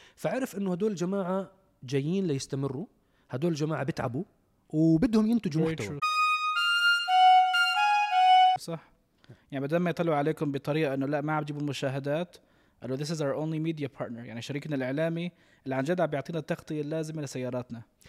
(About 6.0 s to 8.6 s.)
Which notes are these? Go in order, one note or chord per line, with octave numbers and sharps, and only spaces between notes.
D#6
F6
F#5
F6
G#5
F#5